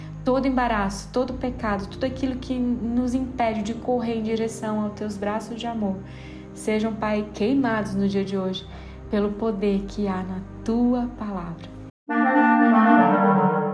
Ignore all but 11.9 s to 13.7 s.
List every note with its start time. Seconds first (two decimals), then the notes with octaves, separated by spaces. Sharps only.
12.09 A#3 D4
12.24 C4
12.35 A#3 D4
12.60 A#3 D4
12.72 A3 C4
12.85 A#3 D4
12.97 D3 F#3
13.09 D#3 G3
13.22 D#3 G3
13.34 D3 F#3
13.47 D#3 G3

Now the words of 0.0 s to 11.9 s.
todo embaraço, todo pecado, tudo aquilo que nos impede de correr em direção aos teus braços de amor, sejam, Pai, queimados no dia de hoje pelo poder que há na tua palavra.